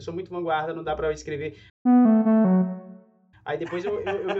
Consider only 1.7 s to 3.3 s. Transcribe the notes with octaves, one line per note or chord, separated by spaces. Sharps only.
B3
A3
A3
F#3